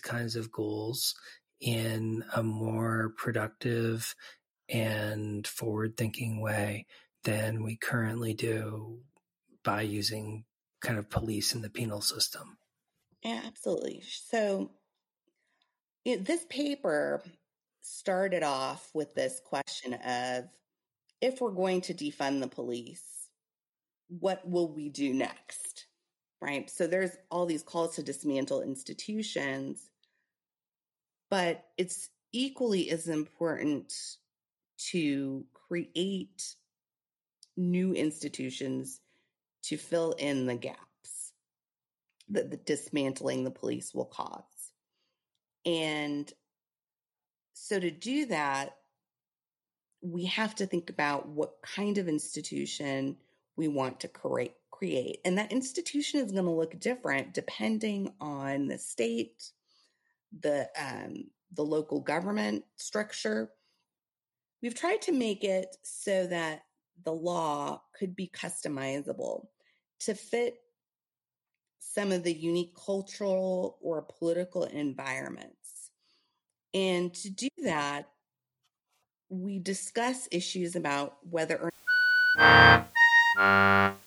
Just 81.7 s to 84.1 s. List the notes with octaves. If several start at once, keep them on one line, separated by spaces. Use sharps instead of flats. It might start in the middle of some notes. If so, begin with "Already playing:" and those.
F#6
F2 A#2 D#3 G6
A#5 A#6
G2 F6